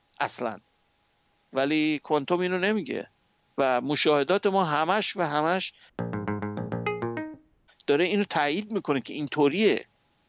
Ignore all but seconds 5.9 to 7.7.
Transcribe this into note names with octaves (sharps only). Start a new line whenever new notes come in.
A#1
G#2
G#2
G#2
A#1
A#1
G#4
A#2
D#4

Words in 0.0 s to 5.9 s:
اصلا. ولی کوانتوم اینو نمیگه. و مشاهدات ما همش و همش